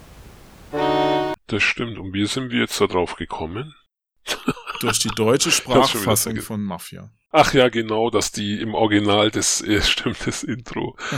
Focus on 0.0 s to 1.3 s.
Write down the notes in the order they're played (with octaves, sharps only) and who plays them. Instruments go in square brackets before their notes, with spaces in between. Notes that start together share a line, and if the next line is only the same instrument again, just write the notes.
[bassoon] D3 [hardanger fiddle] D#4 F#4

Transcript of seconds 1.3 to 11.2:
Das stimmt. Und wie sind wir jetzt da drauf gekommen? Durch die deutsche Sprachfassung von Mafia. Ach ja, genau, dass die im Original das äh, stimmt das Intro